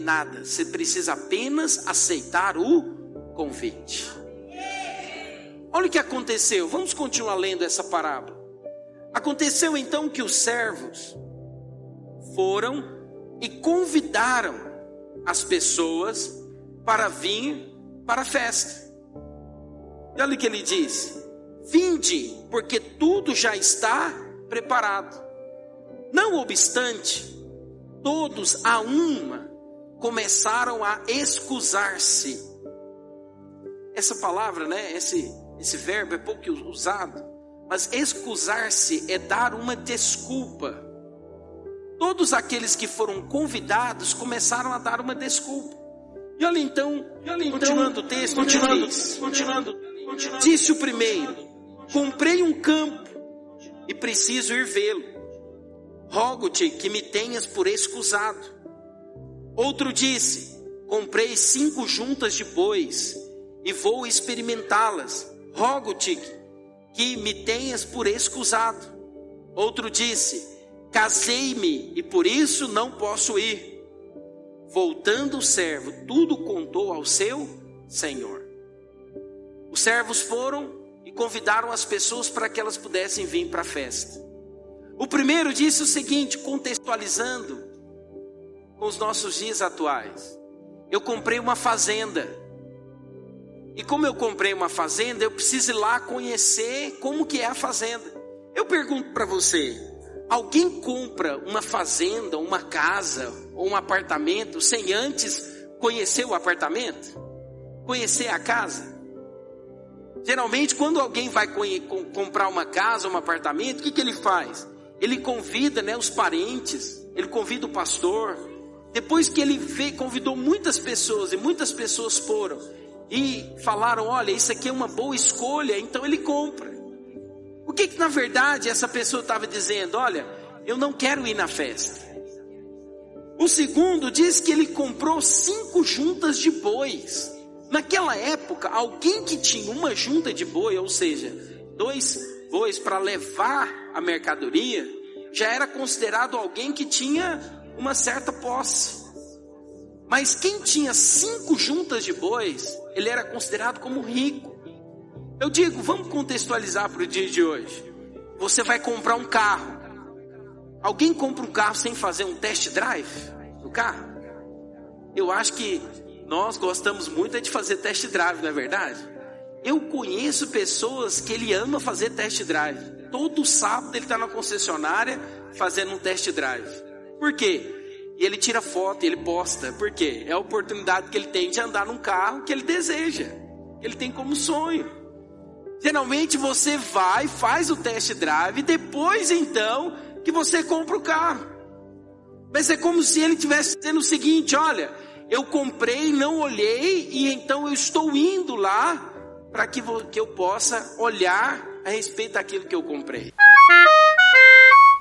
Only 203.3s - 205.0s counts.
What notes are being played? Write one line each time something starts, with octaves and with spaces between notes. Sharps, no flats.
G#5
C#6
F4
D#5
F#5
C5
C#6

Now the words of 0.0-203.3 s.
Nada, você precisa apenas aceitar o convite. Olha o que aconteceu, vamos continuar lendo essa parábola. Aconteceu então que os servos foram e convidaram as pessoas para vir para a festa. E olha o que ele diz: Vinde, porque tudo já está preparado. Não obstante, todos a uma começaram a excusar-se. Essa palavra, né, esse, esse verbo é pouco usado, mas excusar-se é dar uma desculpa. Todos aqueles que foram convidados começaram a dar uma desculpa. E olha então, e olha então continuando o texto, continuando, continuando, continuando, disse o primeiro: Comprei um campo e preciso ir vê-lo. Rogo-te que me tenhas por excusado. Outro disse: Comprei cinco juntas de bois e vou experimentá-las. Rogo-te que me tenhas por excusado. Outro disse: Casei-me e por isso não posso ir. Voltando o servo, tudo contou ao seu senhor. Os servos foram e convidaram as pessoas para que elas pudessem vir para a festa. O primeiro disse o seguinte, contextualizando com os nossos dias atuais: Eu comprei uma fazenda e como eu comprei uma fazenda, eu preciso ir lá conhecer como que é a fazenda. Eu pergunto para você, alguém compra uma fazenda, uma casa ou um apartamento sem antes conhecer o apartamento? Conhecer a casa? Geralmente, quando alguém vai comprar uma casa um apartamento, o que, que ele faz? Ele convida né, os parentes, ele convida o pastor. Depois que ele veio, convidou muitas pessoas e muitas pessoas foram e falaram: olha, isso aqui é uma boa escolha, então ele compra. O que, que na verdade essa pessoa estava dizendo? Olha, eu não quero ir na festa. O segundo diz que ele comprou cinco juntas de bois. Naquela época, alguém que tinha uma junta de boi, ou seja, dois bois para levar a mercadoria, já era considerado alguém que tinha uma certa posse. Mas quem tinha cinco juntas de bois, ele era considerado como rico. Eu digo, vamos contextualizar para o dia de hoje. Você vai comprar um carro. Alguém compra um carro sem fazer um test drive do carro? Eu acho que nós gostamos muito de fazer test drive, não é verdade? Eu conheço pessoas que ele ama fazer test drive. Todo sábado ele está na concessionária fazendo um test drive. Por quê? E ele tira foto ele posta. Por quê? É a oportunidade que ele tem de andar num carro que ele deseja. Que ele tem como sonho. Geralmente você vai, faz o test drive, depois então que você compra o carro. Mas é como se ele tivesse dizendo o seguinte: olha, eu comprei, não olhei, e então eu estou indo lá para que, que eu possa olhar a respeito daquilo que eu comprei.